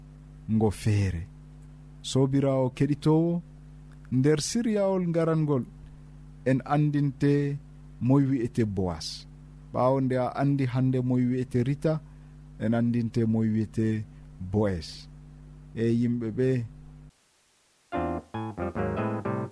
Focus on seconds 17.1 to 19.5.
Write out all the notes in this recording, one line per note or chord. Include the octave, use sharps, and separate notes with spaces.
E2 C4 D4 F4 F5
A2 G#5
F2 F3 G3
D#2 G#2 F#3 A#3
A2 G#3 C4 B4 D#5 E5
A2 C3 G3